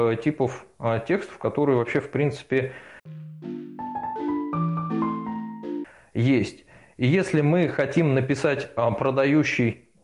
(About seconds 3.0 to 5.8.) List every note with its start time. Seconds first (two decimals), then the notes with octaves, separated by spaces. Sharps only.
3.05 D#3
3.42 G3 B3 D4 F4
3.79 B3 A5
3.95 G#5
4.03 A5
4.16 D4 F4 A4
4.28 B5
4.53 E3 D6
4.77 D6
4.90 A3 C4 E4 A4
5.02 C6
5.26 A3 A#5
5.63 D4 F4 A4 C5